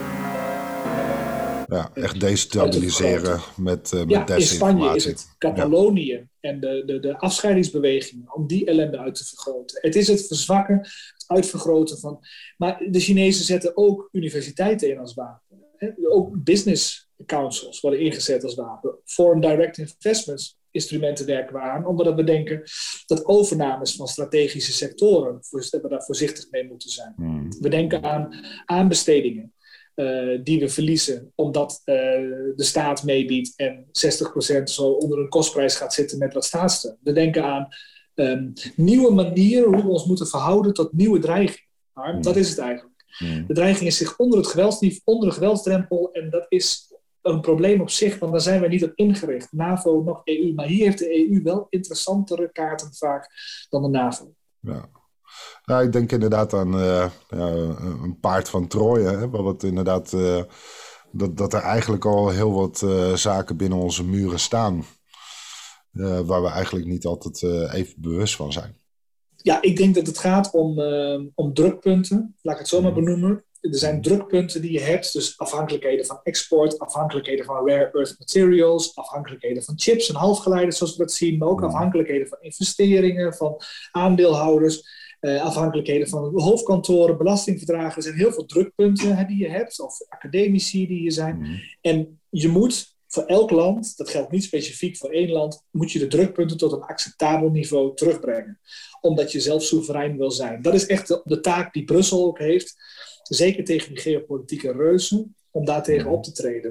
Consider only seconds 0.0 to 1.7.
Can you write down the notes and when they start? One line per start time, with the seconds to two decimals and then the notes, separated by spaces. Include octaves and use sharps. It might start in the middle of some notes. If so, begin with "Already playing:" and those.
Already playing: E2 C#3 G3 C4 C#5
0.24 F5
0.34 C5 E5
0.85 C#2 C3 E3 A#3 C5 E5
0.98 C#5 F5
1.10 C#5 F5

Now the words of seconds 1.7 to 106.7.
Ja, echt destabiliseren met, uh, met ja, in Spanje is het Catalonië en de, de, de afscheidingsbewegingen om die ellende uit te vergroten. Het is het verzwakken, het uitvergroten van... Maar de Chinezen zetten ook universiteiten in als wapen. Ook business councils worden ingezet als wapen. Foreign direct investments instrumenten werken we aan, omdat we denken dat overnames van strategische sectoren, dat we daar voorzichtig mee moeten zijn. Hmm. We denken aan aanbestedingen. Uh, die we verliezen omdat uh, de staat meebiedt en 60% zo onder een kostprijs gaat zitten met wat staatssteun. We denken aan um, nieuwe manieren hoe we ons moeten verhouden tot nieuwe dreigingen. Maar dat is het eigenlijk. De dreiging is zich onder, het geweldsniveau, onder de geweldsdrempel en dat is een probleem op zich, want daar zijn we niet op ingericht. NAVO nog EU, maar hier heeft de EU wel interessantere kaarten vaak dan de NAVO. Ja. Nou, ik denk inderdaad aan uh, ja, een paard van Troje. Wat inderdaad, uh, dat, dat er eigenlijk al heel wat uh, zaken binnen onze muren staan. waar we eigenlijk niet altijd even bewust van zijn. Ja, ik denk dat het gaat om, om drukpunten, laat ik het zo maar mhm. benoemen. Er zijn drukpunten die je hebt, dus afhankelijkheden van export, afhankelijkheden van rare earth materials, afhankelijkheden van chips en halfgeleiders, zoals we dat zien, maar ook mhm. afhankelijkheden van investeringen, van aandeelhouders. Uh, afhankelijkheden van hoofdkantoren, belastingverdragen. Er zijn heel veel drukpunten hè, die je hebt, of academici die je zijn. Mhm. En je moet voor elk land, dat geldt niet specifiek voor één land, moet je de drukpunten tot een acceptabel niveau terugbrengen. Omdat je zelf soeverein wil zijn. Dat is echt de, de taak die Brussel ook heeft. Zeker tegen die geopolitieke reuzen om daartegen op te treden.